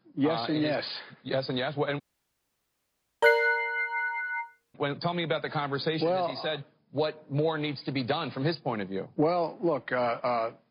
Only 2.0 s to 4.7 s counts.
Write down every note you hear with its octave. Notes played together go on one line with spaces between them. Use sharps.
A#4 D5 A#5 F#6 C7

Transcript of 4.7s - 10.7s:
Tell me about the conversation. Well, he said what more needs to be done from his point of view. Well, look, uh, uh